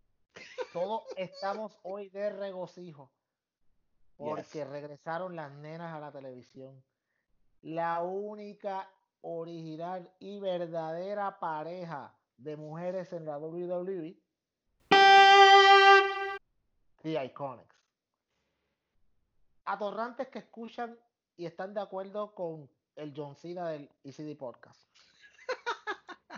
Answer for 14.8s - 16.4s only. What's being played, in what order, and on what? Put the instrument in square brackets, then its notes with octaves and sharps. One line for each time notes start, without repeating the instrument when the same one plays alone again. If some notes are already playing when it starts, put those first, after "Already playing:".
[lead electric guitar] G4